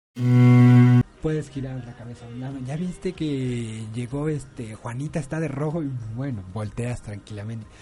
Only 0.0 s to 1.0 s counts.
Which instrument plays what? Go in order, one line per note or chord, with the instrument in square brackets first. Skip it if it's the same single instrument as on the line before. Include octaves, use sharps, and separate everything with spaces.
[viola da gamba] B2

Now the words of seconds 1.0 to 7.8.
puedes girar la cabeza a un lado. Ya viste que llegó este Juanita está de rojo y bueno, volteas tranquilamente.